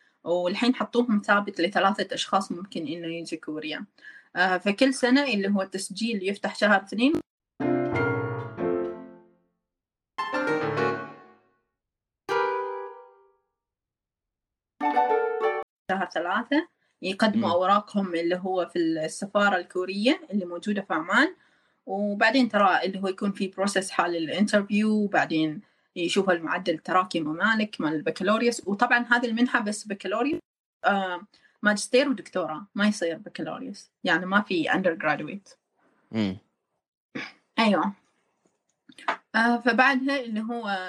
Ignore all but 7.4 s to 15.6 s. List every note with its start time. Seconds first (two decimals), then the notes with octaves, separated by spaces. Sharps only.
7.60 C3 C4 D4 F4
7.92 B1 A2 C#3 A#4 F6 C7
8.57 F3 A3 C4 C5
10.18 A5 C6
10.33 C4 D4 A5 F6
10.47 D#3 A#4
10.61 D2 A2
10.77 A3 A#3 C#4 F#4
12.29 G4 G#4 A#4 B4
14.80 D4 F#5 A5
14.93 B4 D5 F#5 A5
15.09 A4 A#4
15.40 F#4 A4 D5 G5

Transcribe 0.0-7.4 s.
والحين حطوهم ثابت لثلاثة أشخاص ممكن إنه يجي كوريا آه فكل سنة اللي هو التسجيل يفتح شهر اثنين